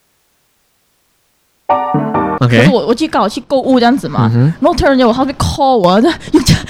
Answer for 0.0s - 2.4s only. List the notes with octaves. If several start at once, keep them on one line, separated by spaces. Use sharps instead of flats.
D5 F#5 A5 A#5 D6
D3 A3
D#2 D#3 G3 A5 D6